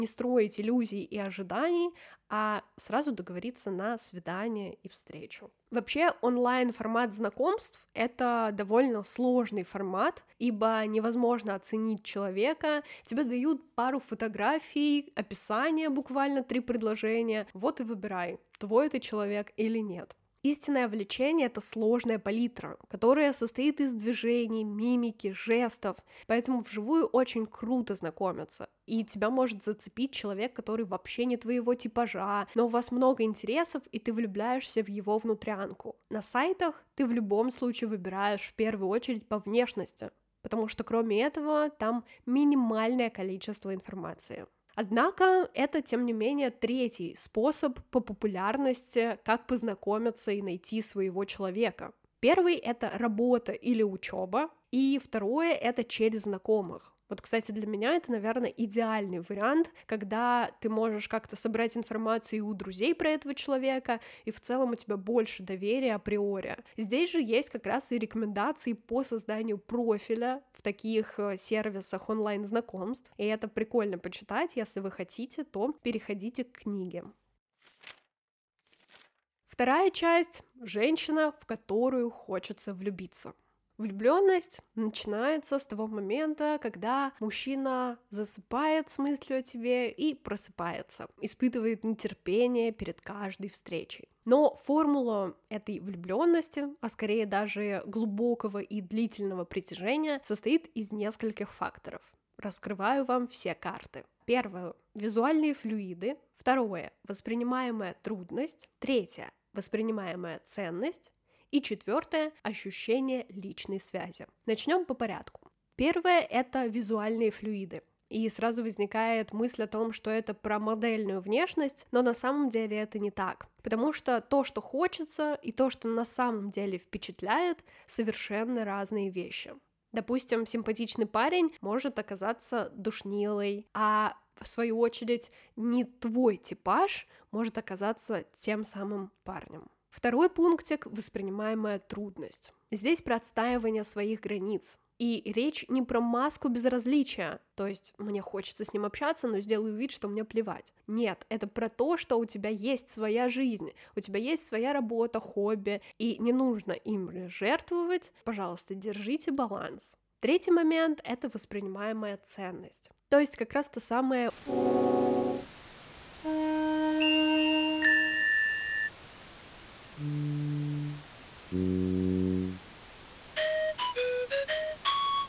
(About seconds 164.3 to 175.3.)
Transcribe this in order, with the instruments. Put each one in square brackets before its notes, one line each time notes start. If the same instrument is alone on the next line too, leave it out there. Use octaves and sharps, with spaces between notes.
[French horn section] G#2 C3 B3 C#4 F#4
[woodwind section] D#4
[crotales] E7 F7
A6 A#6
[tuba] D3
F#2
[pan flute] D#5
B5
B4
C#5
D#5
C#6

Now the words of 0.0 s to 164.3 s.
не строить иллюзий и ожиданий, а сразу договориться на свидание и встречу. Вообще онлайн-формат знакомств— это довольно сложный формат, ибо невозможно оценить человека. Тебе дают пару фотографий, описание, буквально три предложения. Вот и выбирай, твой это человек или нет. Истинное влечение— это сложная палитра, которая состоит из движений, мимики, жестов, поэтому вживую очень круто знакомиться. И тебя может зацепить человек, который вообще не твоего типажа, но у вас много интересов, и ты влюбляешься в его внутрянку. На сайтах ты в любом случае выбираешь в первую очередь по внешности, потому что кроме этого там минимальное количество информации. Однако это, тем не менее, третий способ по популярности, как познакомиться и найти своего человека. Первый— это работа или учеба, и второе— это через знакомых. Вот, кстати, для меня это, наверное, идеальный вариант, когда ты можешь как-то собрать информацию и у друзей про этого человека, и в целом у тебя больше доверия априори. Здесь же есть как раз и рекомендации по созданию профиля в таких э, сервисах онлайн-знакомств, и это прикольно почитать, если вы хотите, то переходите к книге. Вторая часть— женщина, в которую хочется влюбиться. Влюбленность начинается с того момента, когда мужчина засыпает с мыслью о тебе и просыпается, испытывает нетерпение перед каждой встречей. Но формула этой влюбленности, а скорее даже глубокого и длительного притяжения, состоит из нескольких факторов. Раскрываю вам все карты. Первое— визуальные флюиды. Второе— воспринимаемая трудность. Третье— воспринимаемая ценность. И четвертое— ощущение личной связи. Начнем по порядку. Первое— это визуальные флюиды. И сразу возникает мысль о том, что это про модельную внешность, но на самом деле это не так. Потому что то, что хочется, и то, что на самом деле впечатляет, совершенно разные вещи. Допустим, симпатичный парень может оказаться душнилой, а в свою очередь не твой типаж может оказаться тем самым парнем. Второй пунктик— воспринимаемая трудность. Здесь про отстаивание своих границ. И речь не про маску безразличия, то есть мне хочется с ним общаться, но сделаю вид, что мне плевать. Нет, это про то, что у тебя есть своя жизнь, у тебя есть своя работа, хобби, и не нужно им жертвовать. Пожалуйста, держите баланс. Третий момент— это воспринимаемая ценность. То есть как раз та самая